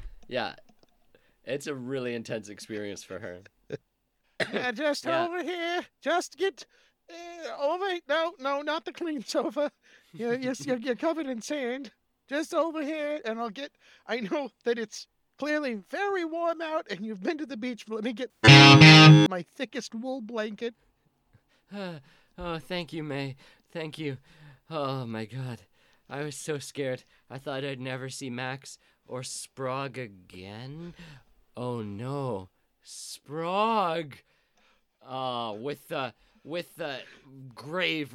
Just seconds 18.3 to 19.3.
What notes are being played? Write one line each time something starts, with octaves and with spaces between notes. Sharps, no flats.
A2
G#2 C#3
D#3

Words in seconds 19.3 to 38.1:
my thickest wool blanket. Oh, thank you, May. Thank you. Oh my god. I was so scared. I thought I'd never see Max or Sprague again. Oh no. Sprague! Ah, with the with the grave